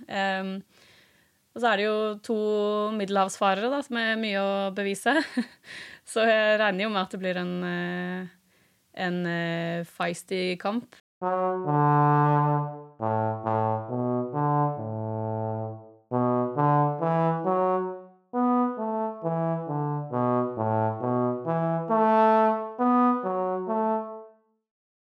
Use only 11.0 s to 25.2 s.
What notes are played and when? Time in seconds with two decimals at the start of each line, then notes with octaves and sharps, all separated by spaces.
11.22 F#3
11.67 D3
13.00 A2
13.45 A2
13.89 B2
14.34 D3
14.78 A2
16.12 B2
16.56 D3
17.00 E3
17.45 F#3
18.34 B3
18.78 A3
19.23 E3
19.68 D3
20.12 B2
20.57 A2
21.01 B2
21.46 E3
21.90 A3
22.79 B3
23.24 F#3
23.68 A3